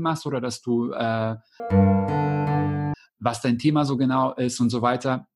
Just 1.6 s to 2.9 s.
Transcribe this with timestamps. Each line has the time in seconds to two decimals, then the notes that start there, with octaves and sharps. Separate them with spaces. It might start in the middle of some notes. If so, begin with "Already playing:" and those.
Already playing: A#3
1.70 G2
2.08 D3
2.47 D3